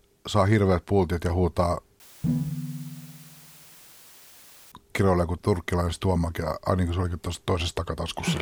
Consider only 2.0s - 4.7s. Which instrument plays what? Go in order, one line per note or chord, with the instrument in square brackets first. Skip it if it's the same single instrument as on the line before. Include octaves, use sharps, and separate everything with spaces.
[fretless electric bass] D3 E3 A#3 B3